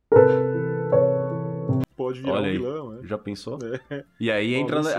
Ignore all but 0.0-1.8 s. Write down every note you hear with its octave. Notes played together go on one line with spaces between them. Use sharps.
A#4
C3 A4 B4
E3
C3 B4 C#5
E3
C3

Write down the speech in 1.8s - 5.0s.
Pode virar Olha um aí. vilão, né? Já pensou? É. E aí Bom, entra.